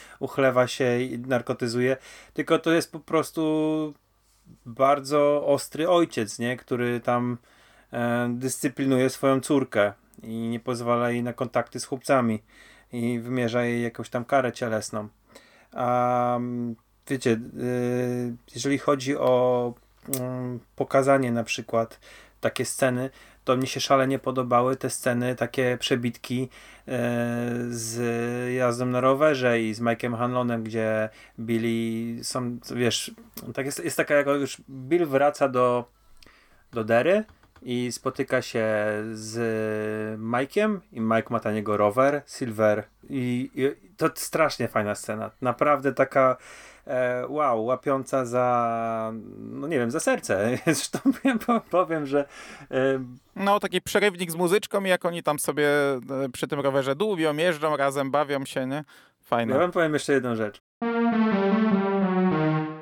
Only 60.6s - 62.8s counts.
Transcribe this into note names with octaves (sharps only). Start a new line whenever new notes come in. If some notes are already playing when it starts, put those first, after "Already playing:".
A#3
A3
G3
A3
G3
F#3
D#3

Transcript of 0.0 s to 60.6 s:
Uchlewa się i narkotyzuje, tylko to jest po prostu bardzo ostry ojciec, nie? Który tam e, dyscyplinuje swoją córkę i nie pozwala jej na kontakty z chłopcami i wymierza jej jakąś tam karę cielesną. A mm, wiecie, y, jeżeli chodzi o pokazanie na przykład takie sceny, to mnie się szalenie podobały te sceny, takie przebitki e, z jazdą na rowerze i z Mike'em Hanlonem, gdzie Billy są, wiesz, tak jest, jest taka, jak już Bill wraca do, do Dery i spotyka się z Mike'iem i Mike ma na niego rower, Silver i, i to strasznie fajna scena, naprawdę taka wow, łapiąca za no nie wiem, za serce zresztą powiem, że e, No, taki przerywnik z muzyczką jak oni tam sobie e, przy tym rowerze dłubią, jeżdżą razem, bawią się, nie? Fajne. Ja wam powiem jeszcze jedną rzecz.